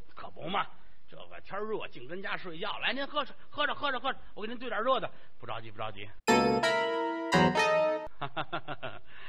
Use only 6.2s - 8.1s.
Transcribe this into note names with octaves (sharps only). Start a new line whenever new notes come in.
C#2 B2 A#3 A4 D#7
E4 A#4 B5
G1 E2 F#3 C5 A#5 B5
D#4 A4 D#5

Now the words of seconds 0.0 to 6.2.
可不嘛？这个天热，净跟家睡觉。来，您喝着，喝着，喝着，喝着，我给您兑点热的，不着急，不着急。